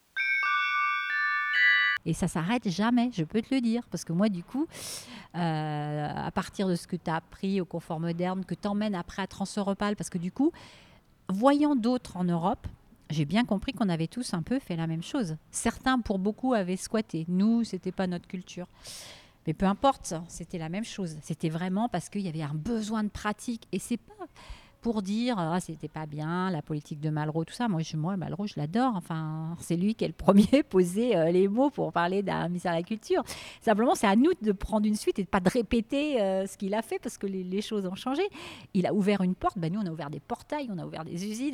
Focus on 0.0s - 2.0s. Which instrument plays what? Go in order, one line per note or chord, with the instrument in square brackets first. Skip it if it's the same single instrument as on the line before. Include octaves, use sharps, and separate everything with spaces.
[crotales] G6 C#7 D7
D6 F#6
A6
G#6 B6 F#7